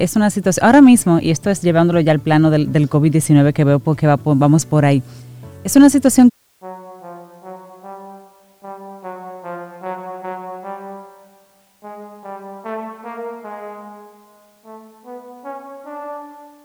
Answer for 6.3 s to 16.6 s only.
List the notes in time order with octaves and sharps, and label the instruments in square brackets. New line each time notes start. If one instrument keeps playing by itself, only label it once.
[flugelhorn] F#3
F3
F#3
G3
G3
F#3
F3
F#3
F#3
G3
G#3
G3
A3
A#3
G#3
A3
B3
C#4
D4